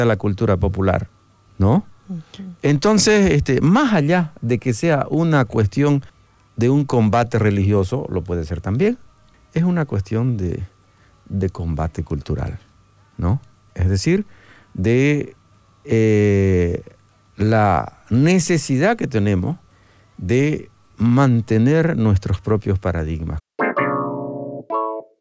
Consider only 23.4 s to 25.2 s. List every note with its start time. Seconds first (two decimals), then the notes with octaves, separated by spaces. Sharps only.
23.59 G#3 A#3 C4 D4 F4 A4
23.77 B1 C#3 D4 F4 C#5 D5
24.70 E4 A4 C#5